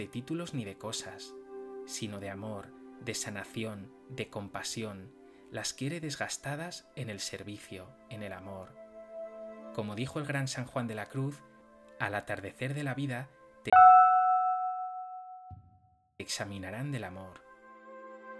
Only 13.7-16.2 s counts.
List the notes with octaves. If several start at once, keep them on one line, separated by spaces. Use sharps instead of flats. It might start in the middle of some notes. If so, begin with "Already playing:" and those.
F#5 E6